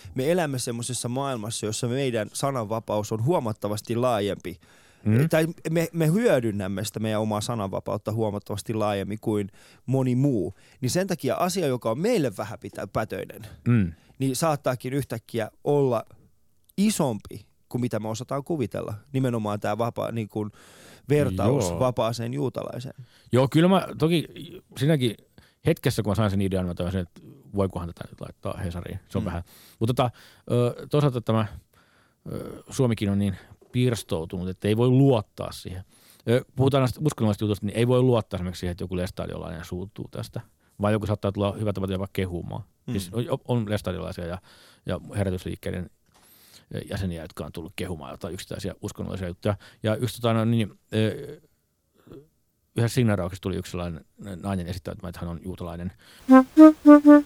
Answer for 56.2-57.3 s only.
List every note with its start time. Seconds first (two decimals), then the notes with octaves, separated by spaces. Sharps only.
56.29 C4
56.57 D#4
56.85 D4
57.05 D4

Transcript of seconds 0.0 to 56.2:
me elämme semmoisessa maailmassa, jossa meidän sananvapaus on huomattavasti laajempi Mm. Tai me, me hyödynnämme sitä meidän omaa sananvapautta huomattavasti laajemmin kuin moni muu. Niin sen takia asia, joka on meille vähän pitää pätöinen, Mm. niin saattaakin yhtäkkiä olla isompi kuin mitä me osataan kuvitella. Nimenomaan tämä vapaa, niin kuin vertaus Joo. vapaaseen juutalaiseen. Joo, kyllä mä toki siinäkin hetkessä, kun mä sain sen idean, mä toisin, että voikohan tätä nyt laittaa Hesariin. Se on Mm. vähän. Mutta tota, toisaalta tämä Suomikin on niin pirstoutunut, että ei voi luottaa siihen. Puhutaan näistä uskonnollisista jutuista, niin ei voi luottaa esimerkiksi siihen, että joku lestadiolainen suuttuu tästä. Vai joku saattaa tulla hyvä tapa jopa kehumaan. Mm. Mm. Siis on- on lestadiolaisia ja, ja herätysliikkeiden jäseniä, jotka on tullut kehumaan jotain yksittäisiä uskonnollisia juttuja. Ja yksi tota, no, niin, yhdessä signaarauksessa tuli yksi sellainen nainen esittämään, että hän on juutalainen